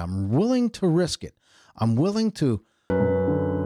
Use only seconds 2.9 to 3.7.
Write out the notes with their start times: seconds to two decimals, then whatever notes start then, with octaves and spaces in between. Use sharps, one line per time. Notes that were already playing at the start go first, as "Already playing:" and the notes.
Already playing: F#2 B4
3.00 F#2
3.28 D3